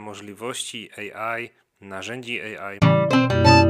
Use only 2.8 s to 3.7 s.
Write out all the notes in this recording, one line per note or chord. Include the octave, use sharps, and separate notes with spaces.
A2 C#3 E3 G3
B2 C4 C5
F#2 G3 A#3 E4
B2 C#4 E4 A5 D#6